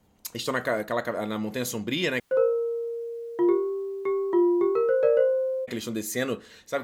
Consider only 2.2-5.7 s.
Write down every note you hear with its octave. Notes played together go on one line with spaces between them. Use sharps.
C5
A#4
F4
G4
G4
F4
G4
A#4
C5
A#4 D5
C5